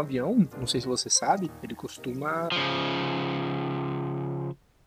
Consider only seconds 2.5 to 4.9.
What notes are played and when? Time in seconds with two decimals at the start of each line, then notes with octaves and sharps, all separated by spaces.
2.52 C#3 F3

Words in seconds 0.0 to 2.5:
avião, não sei se você sabe, ele costuma